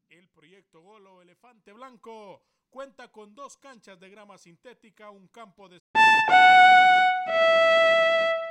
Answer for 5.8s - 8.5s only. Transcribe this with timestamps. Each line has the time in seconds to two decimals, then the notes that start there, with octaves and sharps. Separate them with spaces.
5.96 A5
6.30 F#5
7.31 E5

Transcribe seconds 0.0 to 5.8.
El proyecto Golo Elefante Blanco cuenta con dos canchas de grama sintética, un campo de